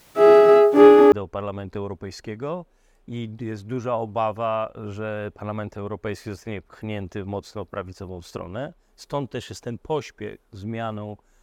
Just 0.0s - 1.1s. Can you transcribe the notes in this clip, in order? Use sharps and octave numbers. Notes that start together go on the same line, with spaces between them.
G#4 E5
D4 G#4